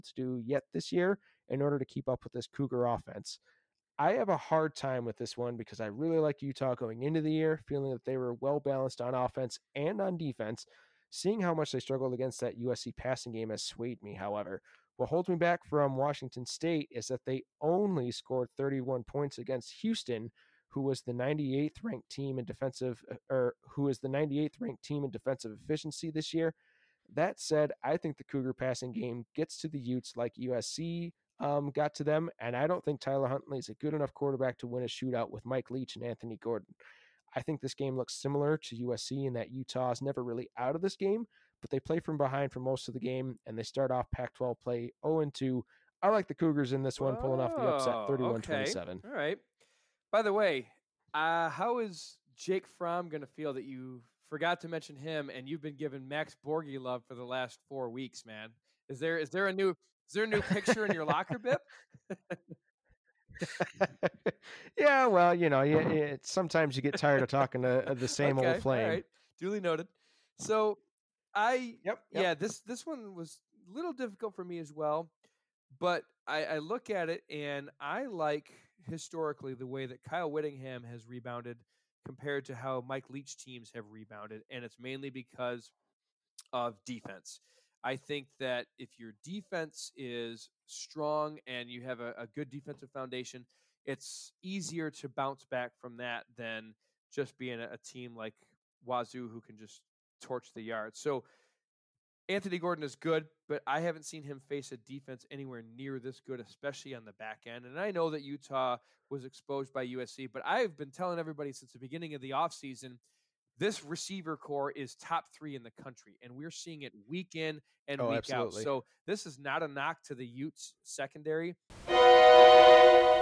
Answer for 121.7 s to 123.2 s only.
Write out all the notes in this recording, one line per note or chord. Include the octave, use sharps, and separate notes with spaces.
F4 B4 D#5 F#5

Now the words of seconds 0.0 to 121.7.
to do yet this year in order to keep up with this Cougar offense. I have a hard time with this one because I really like Utah going into the year, feeling that they were well balanced on offense and on defense. Seeing how much they struggled against that USC passing game has swayed me, however. What holds me back from Washington State is that they only scored 31 points against Houston, who was the 98th ranked team in defensive or who is the 98th ranked team in defensive efficiency this year. That said, I think the Cougar passing game gets to the Utes like USC um, got to them, and I don't think Tyler Huntley is a good enough quarterback to win a shootout with Mike Leach and Anthony Gordon. I think this game looks similar to USC in that Utah is never really out of this game, but they play from behind for most of the game, and they start off Pac 12 play 0 2. I like the Cougars in this one, pulling off the upset 31 okay. 27. All right. By the way, uh, how is Jake Fromm going to feel that you forgot to mention him, and you've been giving Max Borghi love for the last four weeks, man. Is there is there a new is there a new picture in your locker, Bip? yeah, well, you know, yeah, sometimes you get tired of talking to uh, the same Okay, old flame. Right, duly noted. So I Yep, yeah this this one was a little difficult for me as well, but I, I look at it and I like historically the way that Kyle Whittingham has rebounded compared to how Mike Leach teams have rebounded, and it's mainly because of defense. I think that if your defense is strong and you have a, a good defensive foundation, it's easier to bounce back from that than just being a, a team like Wazoo who can just torch the yard. So Anthony Gordon is good, but I haven't seen him face a defense anywhere near this good, especially on the back end. And I know that Utah was exposed by USC, but I've been telling everybody since the beginning of the offseason this receiver corps is top three in the country, and we're seeing it week in and Oh, week absolutely. out. So this is not a knock to the Utes secondary.